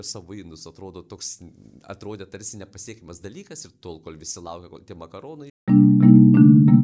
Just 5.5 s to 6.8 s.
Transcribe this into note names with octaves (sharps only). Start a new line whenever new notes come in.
C3 G3 A#3 D4
C3 G3 A#3 D#4
D3 A3 D4
C3 G3 A#3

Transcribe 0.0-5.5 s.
savo indus, atrodo, toks, atrodė tarsi nepasiekimas dalykas ir tol, kol visi laukia, kol tie makaronai